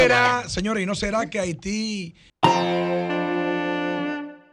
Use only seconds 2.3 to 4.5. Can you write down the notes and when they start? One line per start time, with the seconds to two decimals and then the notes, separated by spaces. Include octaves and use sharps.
2.44 F2 F3 C4 A#5
3.10 D4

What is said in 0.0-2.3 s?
será, señores, y no será que Haití